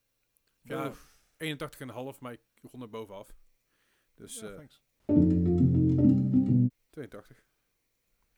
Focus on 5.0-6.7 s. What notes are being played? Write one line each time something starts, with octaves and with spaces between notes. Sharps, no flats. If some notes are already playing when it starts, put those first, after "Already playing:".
D4
F2 D#4
F4
C3
D#4
D4
G3 C4
C4
B2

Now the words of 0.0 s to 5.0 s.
Ja, Oef. 81,5, maar ik rond er bovenaf. Dus ja, eh, thanks.